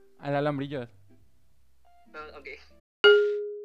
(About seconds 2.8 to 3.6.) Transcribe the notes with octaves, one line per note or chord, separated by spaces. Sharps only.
G#4